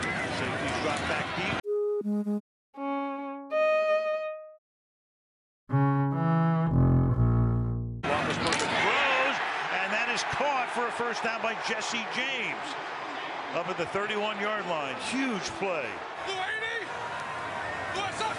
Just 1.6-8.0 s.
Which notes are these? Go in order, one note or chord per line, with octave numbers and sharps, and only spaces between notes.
G#4
G#3
G#3
C#4
D#5
C#3
E3
F1
A#1